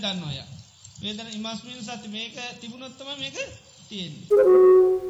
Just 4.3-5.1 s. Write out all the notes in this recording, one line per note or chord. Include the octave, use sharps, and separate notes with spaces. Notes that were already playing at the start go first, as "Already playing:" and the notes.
G#4
C5
F#4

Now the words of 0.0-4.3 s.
දන්නවය. වේදන ඉමස්මින් සති මේක තිබුණොත්තම මේක තියෙන්